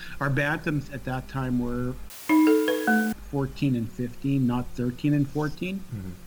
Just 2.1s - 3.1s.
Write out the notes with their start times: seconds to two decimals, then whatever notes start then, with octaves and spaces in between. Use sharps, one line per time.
2.29 D#4
2.47 A4
2.68 B4
2.87 A3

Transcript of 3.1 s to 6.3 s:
14 and 15, not 13 and 14,